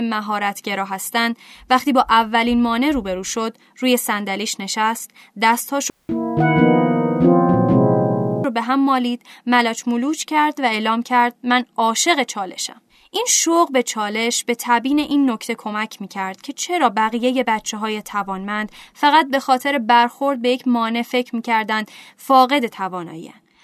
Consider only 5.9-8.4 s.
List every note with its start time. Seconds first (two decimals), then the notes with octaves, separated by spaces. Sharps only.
6.09 A#3 E4
6.37 D#3 E4 F#5
6.56 F3 A#3 B3 D#4
7.20 F3 C4 C#4 F4
7.49 A#2 F#3
7.69 C3 G#3 C4 E4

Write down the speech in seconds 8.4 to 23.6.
رو به هم مالید ملاچ ملوچ کرد و اعلام کرد من عاشق چالشم. این شوق به چالش به تبین این نکته کمک می کرد که چرا بقیه بچه های توانمند فقط به خاطر برخورد به یک مانع فکر می کردند فاقد توانایی